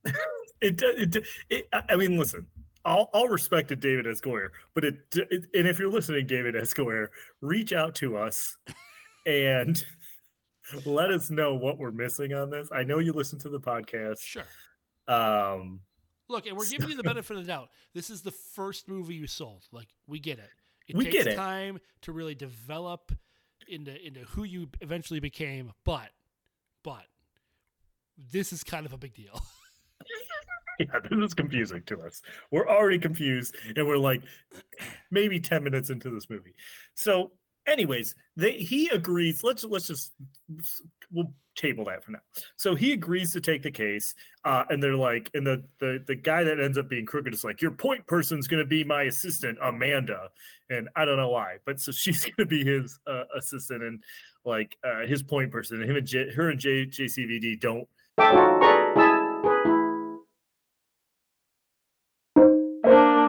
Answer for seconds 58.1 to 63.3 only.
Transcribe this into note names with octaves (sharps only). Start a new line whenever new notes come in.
A4 E5 G5 D6
D#4 F4 F#4 A4 C#5
G#4 A4 B4 D5 A#5 C#6
E4 G#4 E5 A5 E6
G#4 B4
E4
D#4 C5
A#3 D4 C5 E5